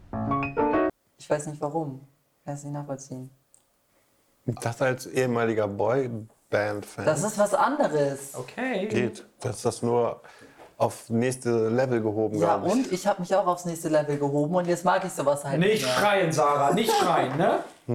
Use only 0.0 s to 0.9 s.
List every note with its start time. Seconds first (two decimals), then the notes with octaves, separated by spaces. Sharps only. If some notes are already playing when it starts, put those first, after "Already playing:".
0.13 A1
0.27 C#3 C#6
0.43 D#7
0.57 A#3 D4 A4 A#4
0.73 D#4 F#4 C#5 E5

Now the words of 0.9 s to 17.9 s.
ich weiß nicht warum. Kann es nicht nachvollziehen. Das als ehemaliger Boyband-Fan Das ist was anderes. Okay. geht. Das ist das nur auf nächste Level gehoben, Ja, ich. und ich habe mich auch aufs nächste Level gehoben und jetzt mag ich sowas halt Nicht mehr. schreien, Sarah, nicht schreien, ne?